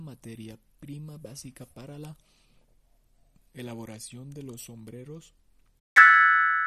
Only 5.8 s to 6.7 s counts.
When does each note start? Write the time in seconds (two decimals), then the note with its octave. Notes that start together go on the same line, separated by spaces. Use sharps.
5.96 E6 F#6 G#6 A6 B6 C#7